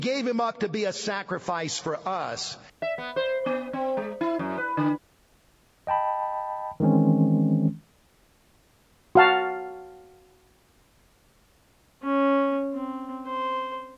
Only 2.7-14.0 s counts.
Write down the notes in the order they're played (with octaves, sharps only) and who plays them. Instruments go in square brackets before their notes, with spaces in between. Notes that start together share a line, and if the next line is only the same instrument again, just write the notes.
[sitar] E5
B3
C5
B3
C4
G#3
E4
F#2
B4
D3
[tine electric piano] D#5 G5 A5 B5
D#3 E3 G#3 C4 C#4
[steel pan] F#4 F5 A5
[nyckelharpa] C#4
C4
C5